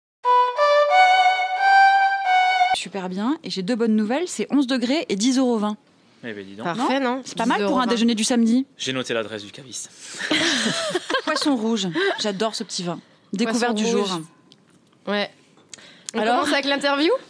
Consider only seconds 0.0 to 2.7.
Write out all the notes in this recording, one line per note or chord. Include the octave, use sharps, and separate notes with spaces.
B4
D5
F#5
G5
F#5